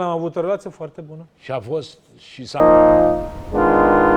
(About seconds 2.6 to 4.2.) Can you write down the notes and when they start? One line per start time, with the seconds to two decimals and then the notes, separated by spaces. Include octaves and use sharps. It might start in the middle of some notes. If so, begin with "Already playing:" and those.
Already playing: A#2 F3 A#3 D#4
3.52 D#3 G#3 B3 D4 F4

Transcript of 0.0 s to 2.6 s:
am avut o relație foarte bună. Și a fost, și s-a